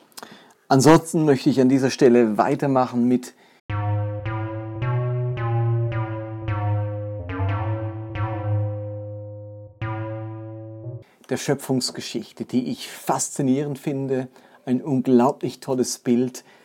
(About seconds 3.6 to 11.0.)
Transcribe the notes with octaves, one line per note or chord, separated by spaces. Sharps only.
G#2
A2
B2
A#2
A2
G#2
F2
F#2
G2
G#2
A2
G#2
A2
G#2
A2
B2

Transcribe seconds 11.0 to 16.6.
der Schöpfungsgeschichte, die ich faszinierend finde. Ein unglaublich tolles Bild.